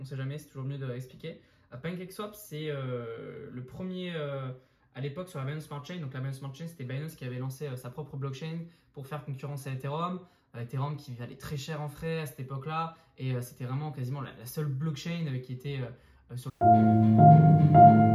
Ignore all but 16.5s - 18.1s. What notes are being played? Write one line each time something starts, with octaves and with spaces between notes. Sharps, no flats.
A2 F5
A2
F2 C3 D#3 F5
G2 D3
A2 F5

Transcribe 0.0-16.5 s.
sait jamais, c'est toujours mieux de l'expliquer. Euh, PancakeSwap, c'est le premier à l'époque sur la Binance Smart Chain. Donc la Binance Smart Chain, c'était Binance qui avait lancé sa propre blockchain pour faire concurrence à Ethereum. Ethereum qui valait très cher en frais à cette époque-là. Et c'était vraiment quasiment la, seule blockchain qui était sur